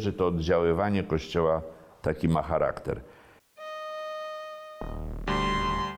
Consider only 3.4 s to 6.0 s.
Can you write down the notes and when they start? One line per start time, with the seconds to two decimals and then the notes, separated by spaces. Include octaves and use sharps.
3.59 D#5
4.81 D#1
5.27 D2 G3 C6